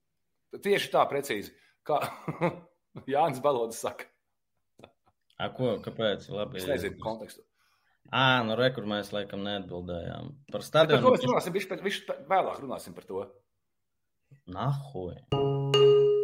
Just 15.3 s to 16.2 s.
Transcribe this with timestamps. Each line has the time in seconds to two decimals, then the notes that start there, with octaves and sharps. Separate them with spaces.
15.32 C#3 G#4
15.74 G#4